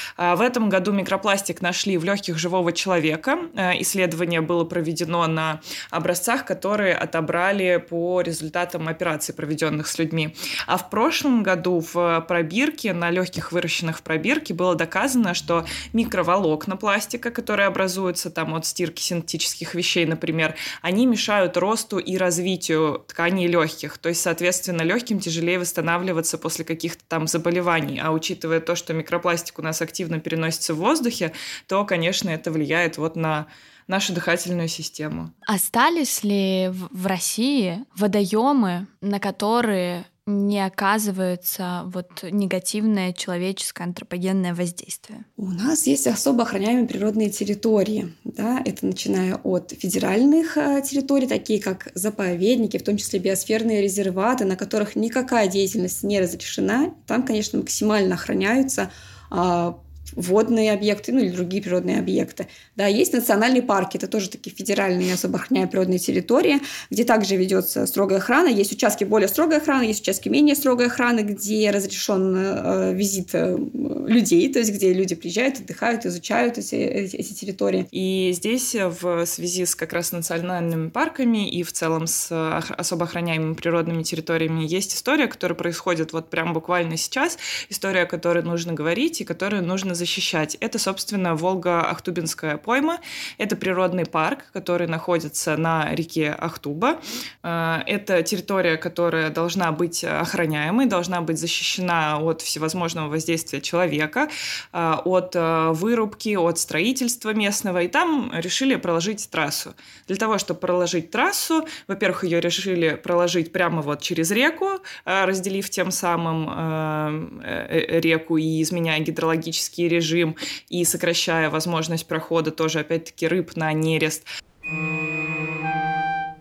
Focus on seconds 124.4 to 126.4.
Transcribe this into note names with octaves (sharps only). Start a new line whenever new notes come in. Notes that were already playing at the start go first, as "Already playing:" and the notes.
D#3 E3 D#7
G5